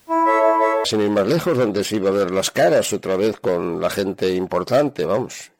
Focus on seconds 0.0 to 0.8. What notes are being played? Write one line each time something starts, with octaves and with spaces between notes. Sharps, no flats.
E4
A4 C#5 E5
E4
A4 C#5 E5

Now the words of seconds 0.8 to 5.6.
sin ir más lejos, donde se iba a ver las caras otra vez con la gente importante, vamos,